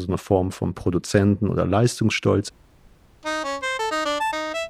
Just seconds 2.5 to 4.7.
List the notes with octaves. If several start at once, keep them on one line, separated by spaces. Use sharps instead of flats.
D#4
C#4
C5
A4
D#4
D4
A5
D#4
E5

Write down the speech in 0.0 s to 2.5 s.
so eine Form von Produzenten oder Leistungsstolz